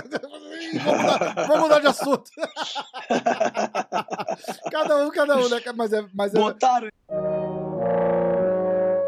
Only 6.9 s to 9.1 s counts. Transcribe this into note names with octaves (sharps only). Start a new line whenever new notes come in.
D#2 D#3 F#3 D#5
A#2 F3 C#5
G#2 F#3